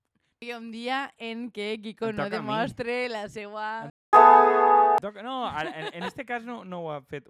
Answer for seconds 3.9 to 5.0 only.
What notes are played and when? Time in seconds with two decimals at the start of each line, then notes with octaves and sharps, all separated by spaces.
4.13 A3 B3 G#4